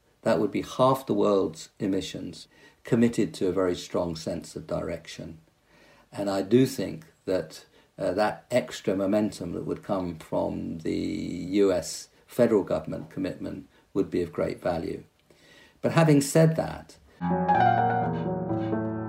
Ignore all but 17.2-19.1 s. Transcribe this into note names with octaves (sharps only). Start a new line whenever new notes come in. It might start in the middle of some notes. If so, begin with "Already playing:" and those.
Already playing: F2 G#5
F#3
G#5
A#2 G5
F#5
F5
A#3 F#5
F#5
E2
F#3
A2
A3